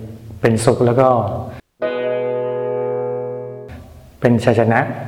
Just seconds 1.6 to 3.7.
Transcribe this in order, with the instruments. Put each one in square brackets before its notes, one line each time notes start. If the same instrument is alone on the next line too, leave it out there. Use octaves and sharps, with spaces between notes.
[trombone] B2 [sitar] G#3 [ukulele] B4 D#5